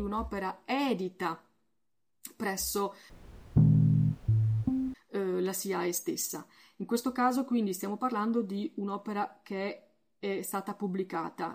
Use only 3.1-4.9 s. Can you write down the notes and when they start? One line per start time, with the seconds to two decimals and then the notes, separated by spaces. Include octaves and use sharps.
3.56 A#2 D#3 G#3 C4
4.28 A2
4.67 C4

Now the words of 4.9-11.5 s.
eh, la SIAE stessa. In questo caso quindi stiamo parlando di un'opera che è stata pubblicata.